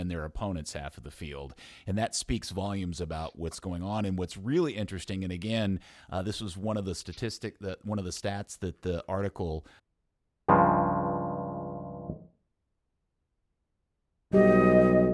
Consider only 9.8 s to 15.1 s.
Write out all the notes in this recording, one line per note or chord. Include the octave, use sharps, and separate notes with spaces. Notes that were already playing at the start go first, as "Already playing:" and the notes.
C#2 G2 C#3 F3 G#3
B1 G3 G4 D#5